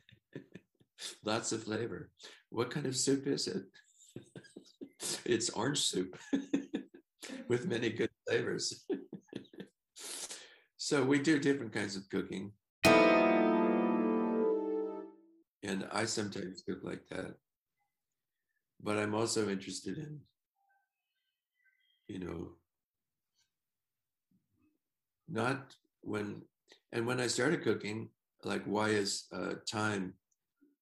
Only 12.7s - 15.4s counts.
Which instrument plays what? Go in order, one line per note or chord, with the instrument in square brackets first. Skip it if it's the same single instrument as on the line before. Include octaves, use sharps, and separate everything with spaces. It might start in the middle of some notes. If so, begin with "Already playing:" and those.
[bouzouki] F3 B3 [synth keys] G3 D#4 A4 [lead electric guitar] A#3 D#5 [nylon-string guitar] E4